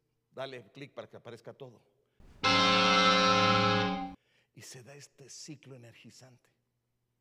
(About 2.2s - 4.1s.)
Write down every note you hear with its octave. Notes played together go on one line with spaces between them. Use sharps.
F#3 C#4 G#4 C5 G5 E6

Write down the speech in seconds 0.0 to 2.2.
dale clic para que aparezca todo.